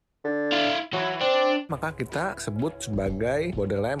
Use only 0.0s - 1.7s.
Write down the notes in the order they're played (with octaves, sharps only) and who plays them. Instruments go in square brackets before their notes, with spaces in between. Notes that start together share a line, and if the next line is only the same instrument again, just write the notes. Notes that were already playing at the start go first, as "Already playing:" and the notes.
[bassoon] D3
[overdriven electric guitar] E4 F5
[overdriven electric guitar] E3 [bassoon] F#3
[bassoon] C4 [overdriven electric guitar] D4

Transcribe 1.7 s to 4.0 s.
maka kita sebut sebagai borderline